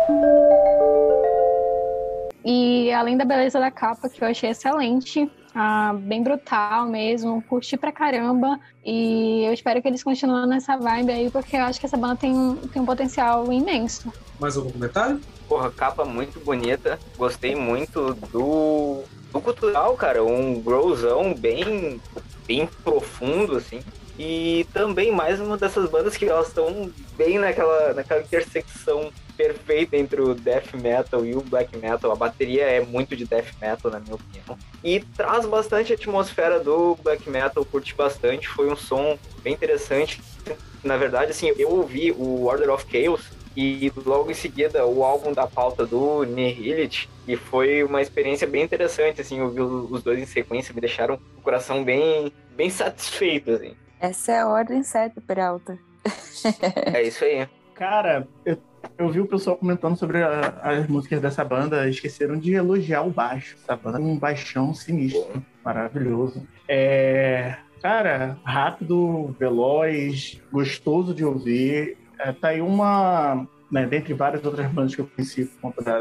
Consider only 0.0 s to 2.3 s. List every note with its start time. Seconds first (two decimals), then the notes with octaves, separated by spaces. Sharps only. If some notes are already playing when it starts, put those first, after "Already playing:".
Already playing: E5
0.09 D4
0.23 D5
0.37 D5
0.51 G5
0.66 G5
0.80 A4
0.95 A4
1.10 C5
1.24 F5
1.38 C5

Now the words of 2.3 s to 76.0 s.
E além da beleza da capa, que eu achei excelente, ah, bem brutal mesmo, curti pra caramba. E eu espero que eles continuem nessa vibe aí, porque eu acho que essa banda tem, um- tem um potencial imenso. Mais algum comentário? Porra, capa muito bonita. Gostei muito do, do cultural, cara. Um growzão bem, bem profundo, assim. E também mais uma dessas bandas que elas estão bem naquela, naquela intersecção perfeita entre o death metal e o black metal. A bateria é muito de death metal, na minha opinião. E traz bastante a atmosfera do black metal, curti bastante. Foi um som bem interessante. Na verdade, assim, eu ouvi o Order of Chaos e logo em seguida o álbum da pauta do Nihilith e foi uma experiência bem interessante, assim, ouvir os dois em sequência me deixaram o coração bem, bem satisfeito, assim. Essa é a ordem certa, Peralta. É isso aí. Cara, eu, eu vi o pessoal comentando sobre a- as músicas dessa banda, esqueceram de elogiar o baixo. Essa banda um baixão sinistro, maravilhoso. É, cara, rápido, veloz, gostoso de ouvir. É, tá aí uma, né, dentre várias outras bandas que eu conheci por conta da,